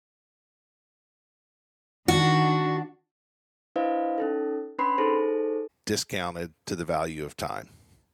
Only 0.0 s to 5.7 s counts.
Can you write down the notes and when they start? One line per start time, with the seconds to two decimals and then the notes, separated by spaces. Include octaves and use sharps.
2.08 D#3 D4 F#4
3.76 D4 E4 B4 C5 D#5 F5
4.18 C#4 D#4 A4
4.79 C#4 D4 B4 B5 C6 C7
4.98 D#4 G#4 A4 C5